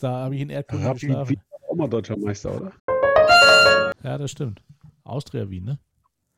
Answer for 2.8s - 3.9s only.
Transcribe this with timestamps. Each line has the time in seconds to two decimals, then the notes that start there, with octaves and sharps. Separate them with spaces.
2.88 C5
3.03 C#5
3.16 D#5
3.29 F5 F6
3.42 C#5
3.49 D#5
3.66 C#5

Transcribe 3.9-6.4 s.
Ja, das stimmt. Austria Wien, ne?